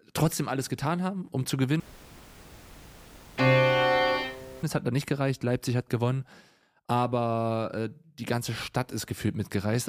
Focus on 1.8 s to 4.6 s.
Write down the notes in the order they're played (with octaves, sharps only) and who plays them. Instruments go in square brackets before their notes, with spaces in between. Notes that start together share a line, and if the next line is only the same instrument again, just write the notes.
[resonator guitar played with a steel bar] C3 [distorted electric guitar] C4 [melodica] D4 F#4 F#5 [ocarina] C5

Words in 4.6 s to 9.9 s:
Es hat dann nicht gereicht, Leipzig hat gewonnen, aber äh, die ganze Stadt ist gefühlt mitgereist.